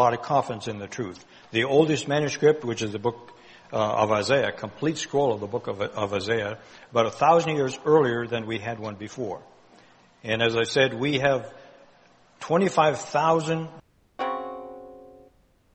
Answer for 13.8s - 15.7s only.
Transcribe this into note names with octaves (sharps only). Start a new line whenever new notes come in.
C#3 C4 F#4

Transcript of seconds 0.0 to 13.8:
lot of confidence in the truth. The oldest manuscript, which is the book uh, of Isaiah, complete scroll of the book of, of Isaiah, about a thousand years earlier than we had one before. And as I said, we have 25,000